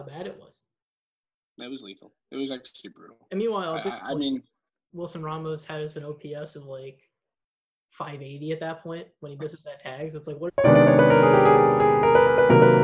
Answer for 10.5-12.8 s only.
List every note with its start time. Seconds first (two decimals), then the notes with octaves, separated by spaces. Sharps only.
10.58 C#5
10.64 C3 D#3 G#3 B3 D4 D5
10.75 D5
10.87 C#5
10.99 B4
11.10 A#4
11.22 G#4
11.33 G4
11.45 G#4
11.57 G#4
11.80 G#4
12.03 A#4
12.15 B4
12.27 A#4
12.38 B4
12.49 C3 D#3 F#3 A#3 A#4
12.62 B4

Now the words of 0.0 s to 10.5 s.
bad it was. That was lethal. It was actually brutal. And meanwhile, I, this I- I mean, Wilson Ramos has an OPS of like 580 at that point when he misses that tag. So it's like, what